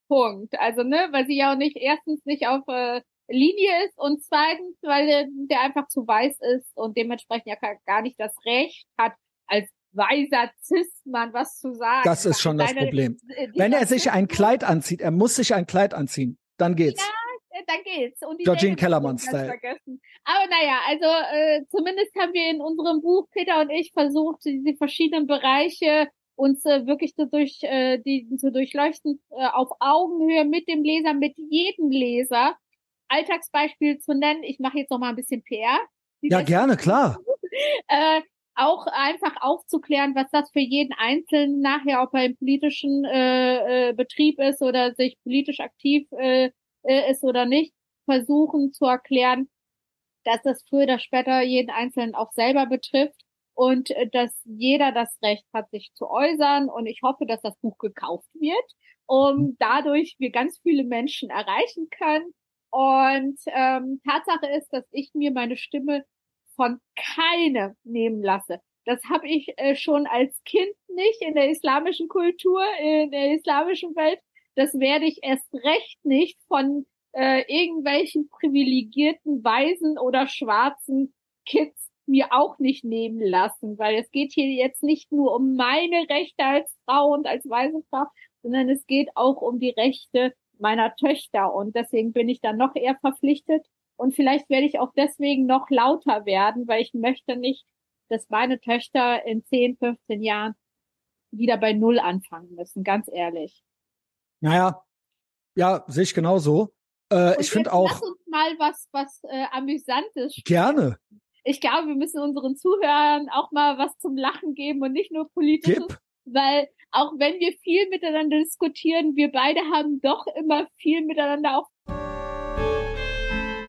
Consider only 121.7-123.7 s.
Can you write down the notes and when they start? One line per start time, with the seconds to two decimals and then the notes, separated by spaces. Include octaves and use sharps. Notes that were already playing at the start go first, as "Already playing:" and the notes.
121.88 D1 D4 E4 G4 C#5
122.56 D1 D#2 A4 G#5
122.96 C5
123.30 A3 C#4 A4 B5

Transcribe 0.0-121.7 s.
Punkt. Also, ne, weil sie ja auch nicht, erstens nicht auf äh, Linie ist und zweitens, weil der, der einfach zu weiß ist und dementsprechend ja gar- nicht das Recht hat, als weiser Cis-Mann was zu sagen. Das ist schon das Problem. äh, Wenn er sich ein Kleid anzieht, er muss sich ein Kleid anziehen, dann geht's. äh, dann geht's. Und die Georgine Länge Kellermann nicht ganz Style. Vergessen. Aber naja, also äh, zumindest haben wir in unserem Buch, Peter und ich, versucht, diese verschiedenen Bereiche uns äh, wirklich zu, durch, äh, die, zu durchleuchten, äh, auf Augenhöhe mit dem Leser, mit jedem Leser. Alltagsbeispiel zu nennen. Ich mache jetzt noch mal ein bisschen PR. Ja, gerne, klar. Äh, auch einfach aufzuklären, was das für jeden Einzelnen nachher, ob er im politischen äh, äh, Betrieb ist oder sich politisch aktiv äh, äh, ist oder nicht, versuchen zu erklären, dass das früher oder später jeden Einzelnen auch selber betrifft und äh, dass jeder das Recht hat, sich zu äußern. Und ich hoffe, dass das Buch gekauft wird, um dadurch wir ganz viele Menschen erreichen können. Und ähm, Tatsache ist, dass ich mir meine Stimme von keinem nehmen lasse. Das habe ich äh, schon als Kind nicht in der islamischen Kultur, in der islamischen Welt. Das werde ich erst recht nicht von äh, irgendwelchen privilegierten weißen oder schwarzen Kids mir auch nicht nehmen lassen, weil es geht hier jetzt nicht nur um meine Rechte als Frau und als weiße Frau, sondern es geht auch um die Rechte meiner Töchter und deswegen bin ich dann noch eher verpflichtet und vielleicht werde ich auch deswegen noch lauter werden, weil ich möchte nicht, dass meine Töchter in 10, 15 Jahren wieder bei Null anfangen müssen, ganz ehrlich. Naja, ja, sehe ich genauso. Äh, ich finde auch Lass uns mal was, was äh, Amüsantes gerne. ich glaube, wir müssen unseren Zuhörern auch mal was zum Lachen geben und nicht nur politisches Gib. Weil auch wenn wir viel miteinander diskutieren, wir beide haben doch immer viel miteinander auch